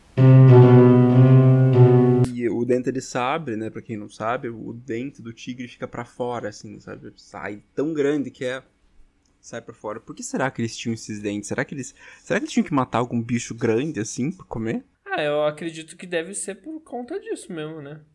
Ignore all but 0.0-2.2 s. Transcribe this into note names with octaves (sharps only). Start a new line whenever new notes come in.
C3
B2
C3
B2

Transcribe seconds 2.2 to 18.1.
E o dente de sabre, né? Pra quem não sabe, o dente do tigre fica para fora, assim, sabe? Sai tão grande que é. Sai pra fora. Por que será que eles tinham esses dentes? Será que eles. Será que eles tinham que matar algum bicho grande, assim, pra comer? Ah, eu acredito que deve ser por conta disso mesmo, né?